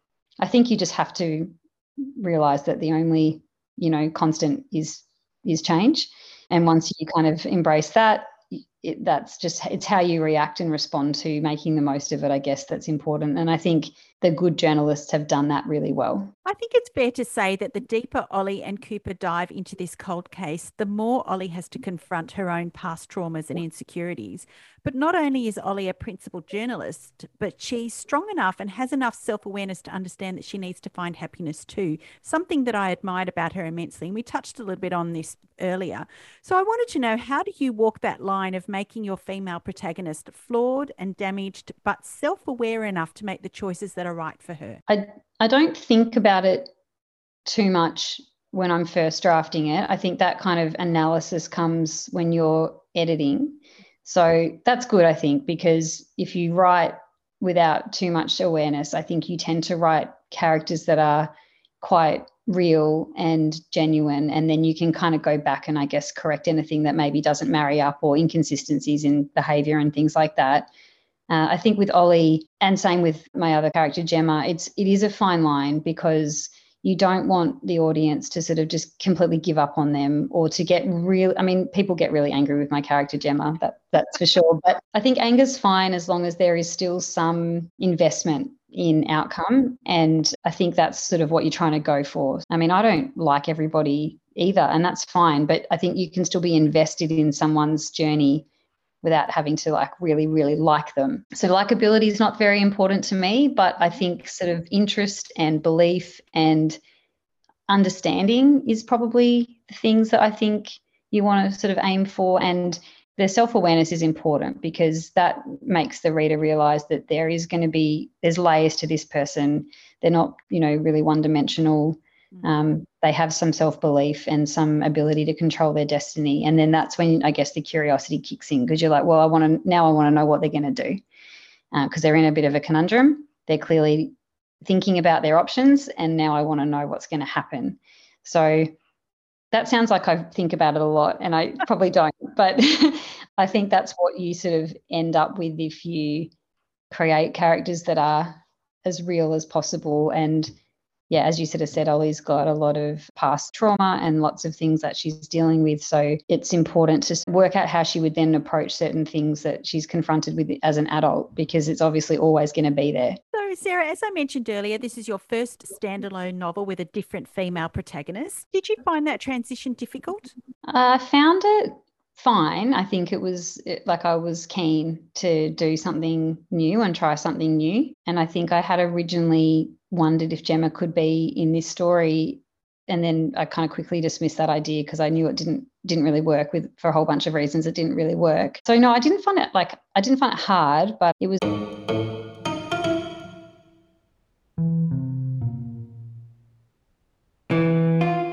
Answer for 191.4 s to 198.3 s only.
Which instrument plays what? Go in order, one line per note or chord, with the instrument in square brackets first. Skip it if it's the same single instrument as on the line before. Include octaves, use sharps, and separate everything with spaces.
[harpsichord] G#2
A2
D#4
F4
E4
[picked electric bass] E3
C3
A#2
[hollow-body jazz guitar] E3
F4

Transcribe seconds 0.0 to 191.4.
I think you just have to realize that the only, you know, constant is is change. And once you kind of embrace that, it, that's just it's how you react and respond to making the most of it i guess that's important. And i think the good journalists have done that really well. I think it's fair to say that the deeper ollie and cooper dive into this cold case the more ollie has to confront her own past traumas and insecurities. But not only is ollie a principled journalist but she's strong enough and has enough self-awareness to understand that she needs to find happiness too. Something that i admired about her immensely and we touched a little bit on this earlier. So i wanted to know how do you walk that line of making your female protagonist flawed and damaged, but self aware enough to make the choices that are right for her? I, I don't think about it too much when I'm first drafting it. I think that kind of analysis comes when you're editing. So that's good, I think, because if you write without too much awareness, I think you tend to write characters that are quite real and genuine and then you can kind of go back and i guess correct anything that maybe doesn't marry up or inconsistencies in behavior and things like that uh, i think with ollie and same with my other character gemma it's it is a fine line because you don't want the audience to sort of just completely give up on them or to get real I mean people get really angry with my character Gemma that that's for sure but I think anger's fine as long as there is still some investment in outcome and I think that's sort of what you're trying to go for. I mean I don't like everybody either and that's fine but I think you can still be invested in someone's journey without having to like really really like them. So likability is not very important to me but i mm-hmm. think sort of interest and belief and understanding is probably the things that i think you want to sort of aim for and the self-awareness is important because that makes the reader realize that there is going to be there's layers to this person. They're not you know really one dimensional. Um, they have some self belief and some ability to control their destiny. And then that's when I guess the curiosity kicks in because you're like, well, I want to now I want to know what they're going to do because uh, they're in a bit of a conundrum. They're clearly thinking about their options, and now I want to know what's going to happen. So that sounds like I think about it a lot, and I probably don't, but I think that's what you sort of end up with if you create characters that are as real as possible and yeah, as you sort of said, Ollie's got a lot of past trauma and lots of things that she's dealing with. So it's important to work out how she would then approach certain things that she's confronted with as an adult because it's obviously always going to be there. So, Sarah, as I mentioned earlier, this is your first standalone novel with a different female protagonist. Did you find that transition difficult? Uh, I found it fine. I think it was like I was keen to do something new and try something new. And I think I had originally wondered if Gemma could be in this story. And then I kind of quickly dismissed that idea because I knew it didn't didn't really work with for a whole bunch of reasons. It didn't really work. So no, I didn't find it like I didn't find it hard, but it was